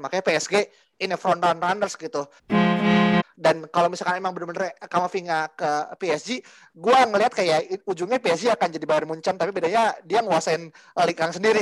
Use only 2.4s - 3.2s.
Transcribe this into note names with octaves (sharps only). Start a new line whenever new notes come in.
F3 G#3
F3 G#3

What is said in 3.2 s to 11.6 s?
Dan kalau misalkan emang benar-benar Kamavinga ke PSG gua ngelihat kayak ujungnya PSG akan jadi Bayern Munchen tapi bedanya dia nguasain uh, sendiri